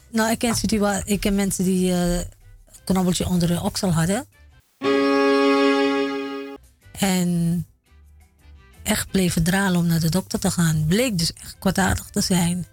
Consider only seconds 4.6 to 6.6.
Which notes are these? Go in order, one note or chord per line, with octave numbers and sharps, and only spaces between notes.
C#4 G#4